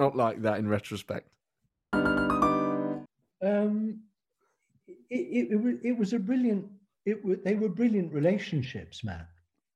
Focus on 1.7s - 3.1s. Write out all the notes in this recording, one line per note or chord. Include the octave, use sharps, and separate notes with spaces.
D3 G3 B3 D#4 F6
F6
F6
D#6
D3 G3 B3 D#4 D6